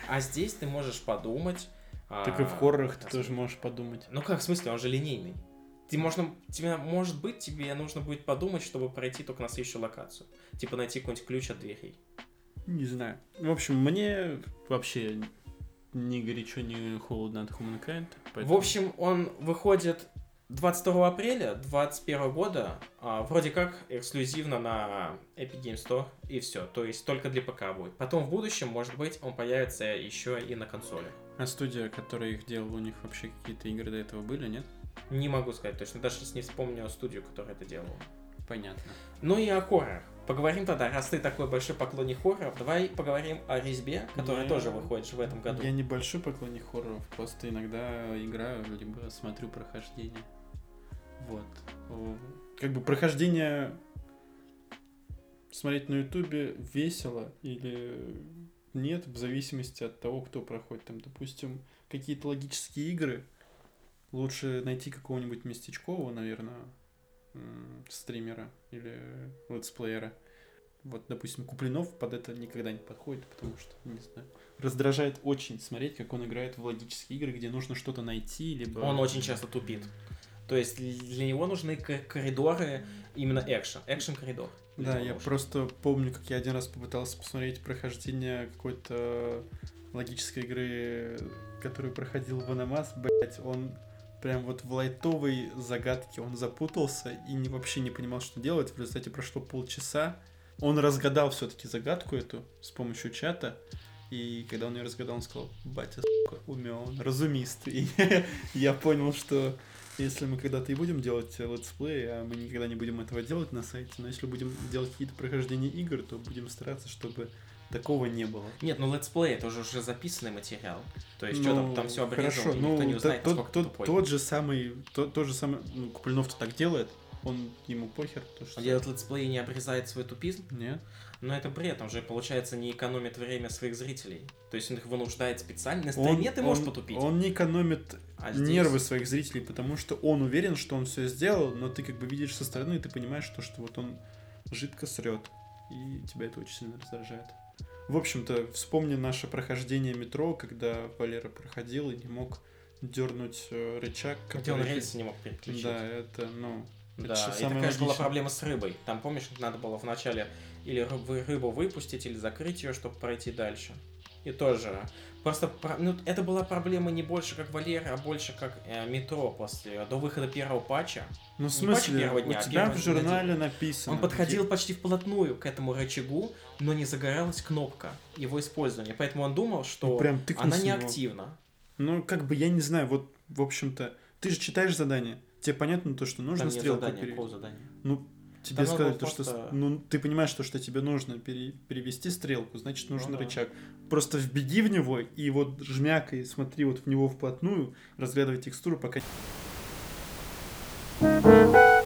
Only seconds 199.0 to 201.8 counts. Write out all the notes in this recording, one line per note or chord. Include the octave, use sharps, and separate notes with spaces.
C#2 D#4
C#2 G#2 A3 A#3
A4 B4 F#5 G5